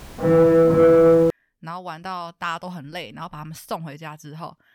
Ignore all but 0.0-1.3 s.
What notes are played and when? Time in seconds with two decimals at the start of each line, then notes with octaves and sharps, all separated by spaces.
0.20 E3
0.68 E3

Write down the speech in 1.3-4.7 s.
然后玩到大家都很累，然后把他们送回家之后